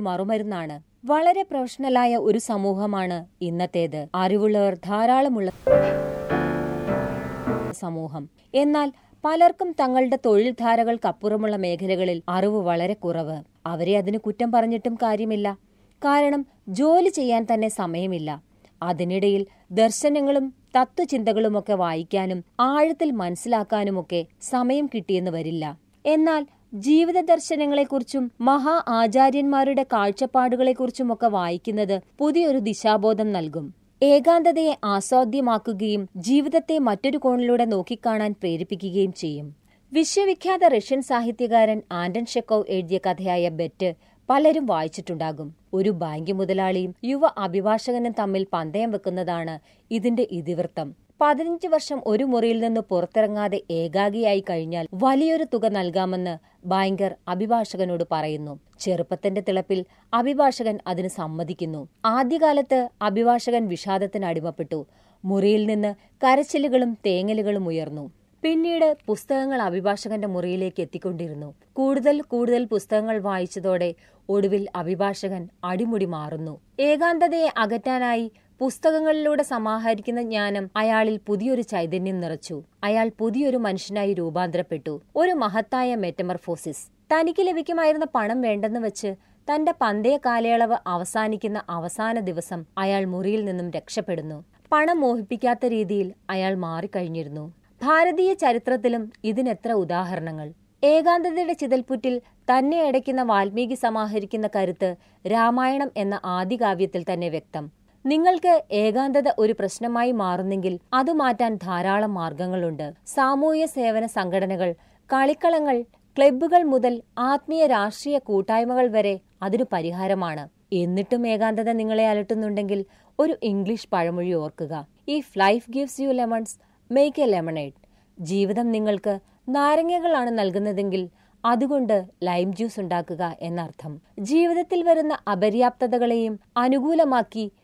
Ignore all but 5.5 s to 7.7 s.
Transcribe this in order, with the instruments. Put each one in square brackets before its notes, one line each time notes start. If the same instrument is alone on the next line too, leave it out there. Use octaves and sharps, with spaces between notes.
[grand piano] C5
[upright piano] D2 D3 G3 C4 G4 [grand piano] D5
[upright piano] D2 D3 F3 B3
E1 D2 C3 G3
C2 B2 A3 E4